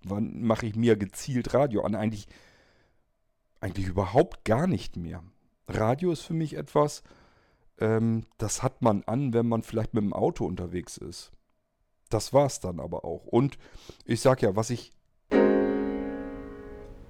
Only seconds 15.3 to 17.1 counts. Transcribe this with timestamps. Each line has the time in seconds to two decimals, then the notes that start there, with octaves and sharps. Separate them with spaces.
15.31 G#3 C4 C#4 F#4 A#4 C5